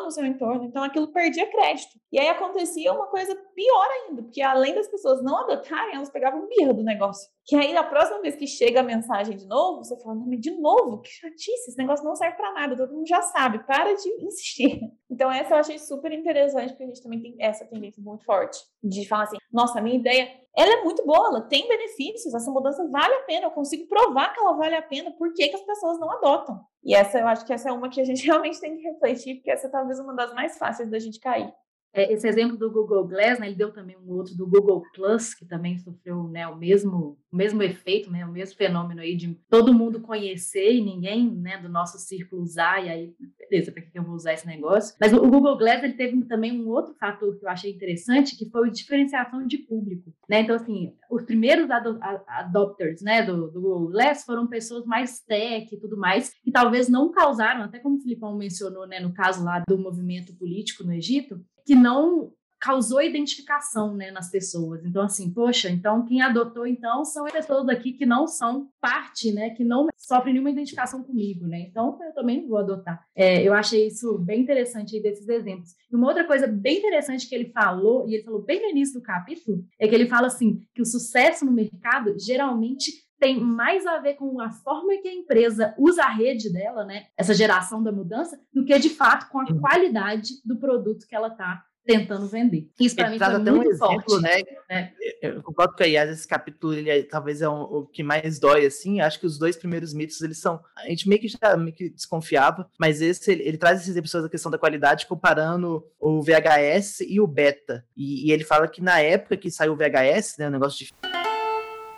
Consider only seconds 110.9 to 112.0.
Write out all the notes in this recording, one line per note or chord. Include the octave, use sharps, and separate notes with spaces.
F#4
F4
A4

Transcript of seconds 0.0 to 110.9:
no seu entorno, então aquilo perdia crédito. E aí acontecia uma coisa pior ainda, porque além das pessoas não adotarem, elas pegavam birra do negócio. Que aí, na próxima vez que chega a mensagem de novo, você fala, não, mas de novo, que chatice, esse negócio não serve para nada, todo mundo já sabe, para de insistir. Então, essa eu achei super interessante, porque a gente também tem essa tendência muito forte de falar assim, nossa, a minha ideia, ela é muito boa, ela tem benefícios, essa mudança vale a pena, eu consigo provar que ela vale a pena, por que, que as pessoas não adotam? E essa, eu acho que essa é uma que a gente realmente tem que refletir, porque essa é talvez uma das mais fáceis da gente cair. É, esse exemplo do Google Glass, né, ele deu também um outro do Google Plus, que também sofreu né, o, mesmo, o mesmo efeito, né, o mesmo fenômeno aí de todo mundo conhecer e ninguém né, do nosso círculo usar, e aí beleza, para que eu vou usar esse negócio? Mas o Google Glass ele teve também um outro fator que eu achei interessante, que foi a diferenciação de público, né? Então, assim, os primeiros adopters, né, do, do Google Glass foram pessoas mais tech e tudo mais, que talvez não causaram, até como o Filipão mencionou, né, no caso lá do movimento político no Egito, que não causou identificação né, nas pessoas. Então, assim, poxa, então quem adotou, então, são pessoas aqui que não são parte, né, que não sofrem nenhuma identificação comigo, né? Então, eu também vou adotar. É, eu achei isso bem interessante aí desses exemplos. E uma outra coisa bem interessante que ele falou, e ele falou bem no início do capítulo, é que ele fala assim, que o sucesso no mercado geralmente tem mais a ver com a forma que a empresa usa a rede dela, né, essa geração da mudança, do que de fato com a uhum. qualidade do produto que ela está tentando vender. Isso para mim traz até um exemplo, né? né? Eu concordo com a Yas, esse capítulo ele é, talvez é um, o que mais dói assim. Acho que os dois primeiros mitos eles são a gente meio que já meio que desconfiava, mas esse ele, ele traz esses episódios da questão da qualidade comparando o VHS e o beta. E, e, ele fala que na época que saiu o VHS, né, o negócio de